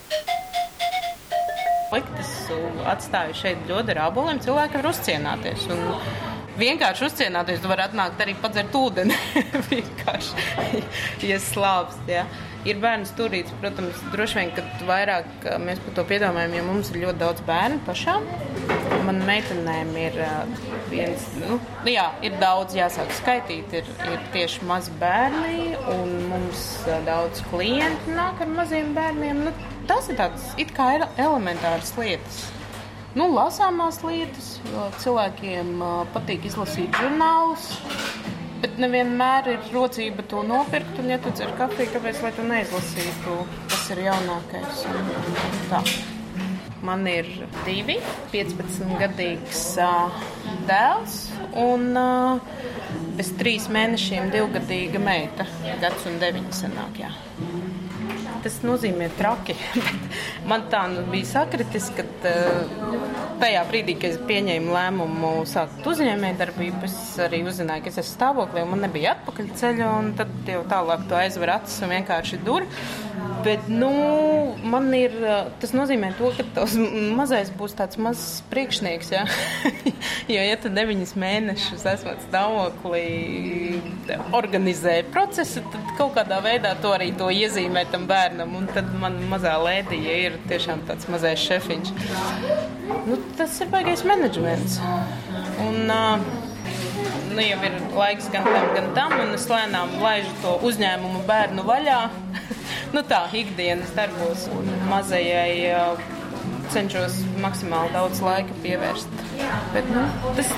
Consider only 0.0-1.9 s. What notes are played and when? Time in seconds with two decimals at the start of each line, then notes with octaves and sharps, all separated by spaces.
0.11 D#5
0.28 F5 F#5
0.54 F5
0.80 F5
0.91 F#5
1.02 F5
1.31 D#5 F5
1.48 D#5
1.57 F#5
1.66 F5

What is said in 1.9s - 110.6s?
likt. Es atstāju šeit ļoti ar āboliem, cilvēki var uzcienāties. Un, vienkārši uzcienāties, tu vari atnākt arī padzert ūdeni. vienkārši, ja slāpst. Ja. Ir bērnu stūrītis, protams, droši vien, ka vairāk mēs par to piedomājam, jo mums ir ļoti daudz bērnu pašām. Man meitenēm ir viens, nu, jā, ir daudz jāsāk skaitīt, ir, ir tieši mazi bērni, un mums daudz klienti nāk ar maziem bērniem. Nu, tas ir tāds it kā elementāras lietas. Nu, lasāmās lietas, cilvēkiem patīk izlasīt žurnālus. Bet nevienmēr ir rocība to nopirkt, un, ja tu dzer kafiju, kāpēc lai tu neizlasītu, kas ir jaunākais? Tā. Man ir divi, 15 gadīgs uh, dēls un uh, bez trīs mēnešiem divgadīga meita, gads un deviņi senāk. Jā. Tas nozīmē traki. Man tā nu bija sakritis, ka uh, tajā brīdī, kad es pieņēmu lēmumu sākt uzņēmējdarbību, es arī uzzināju, ka es esmu stāvoklī un man nebija atpakaļceļa. Tad jau tālāk to aizver acis un vienkārši dur. Bet, nu, man ir tas nozīmē to, ka tas mazais būs tāds mazs priekšnieks. Ja? jo, ja tu deviņus mēnešus esmu stāvoklī, organizē procesu, tad kaut kādā veidā to arī to iezīmē tam bērnam. Un tad man mazā lēdija ir tiešām tāds mazais šefiņš. Nu, tas ir baigais menedžments. Un, uh, nu, jau ir laiks gan tam, gan tam, un es lēnām laižu to uzņēmumu bērnu vaļā. nu, tā ikdienas darbos un mazajai cenšos maksimāli daudz laika pievērst. Bet, nu, tas,